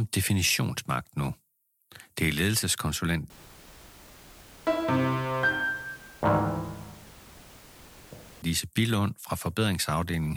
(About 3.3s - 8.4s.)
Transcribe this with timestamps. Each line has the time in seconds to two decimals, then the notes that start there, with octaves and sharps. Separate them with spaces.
4.67 E4
4.88 C3
5.43 G6
6.23 D2 G#2 D#3 E3